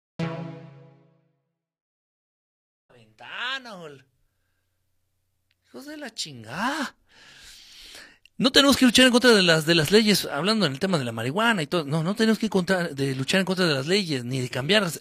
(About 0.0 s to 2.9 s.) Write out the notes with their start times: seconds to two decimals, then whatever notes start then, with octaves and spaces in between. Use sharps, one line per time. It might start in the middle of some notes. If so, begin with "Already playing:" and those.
0.19 C#3 E3